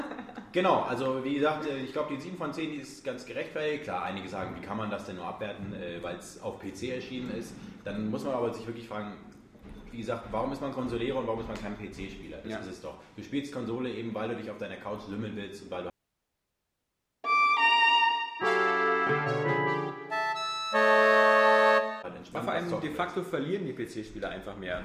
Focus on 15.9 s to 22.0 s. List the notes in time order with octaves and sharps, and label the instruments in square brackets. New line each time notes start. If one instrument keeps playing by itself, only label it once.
[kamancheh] D6
A#5
[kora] F#3 C#4 [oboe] E4 [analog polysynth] G4 A4 F5
[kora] D3 G5
[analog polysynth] B2 C#5
[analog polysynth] C#3 [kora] F3 G#4 [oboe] B5
[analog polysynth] G4
[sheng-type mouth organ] E5 A5
E6
A3 C#5 D#5 A5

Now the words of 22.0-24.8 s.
halt Aber entspannt vor allem de facto verlieren die PC-Spieler einfach mehr.